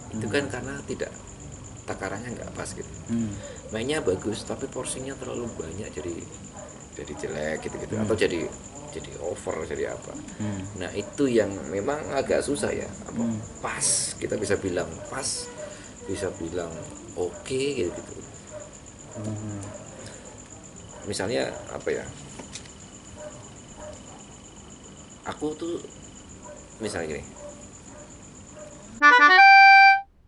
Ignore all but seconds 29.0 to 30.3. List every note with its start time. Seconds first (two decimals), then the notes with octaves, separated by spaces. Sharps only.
29.02 D4
29.11 B4
29.20 D4
29.29 F#4
29.38 G5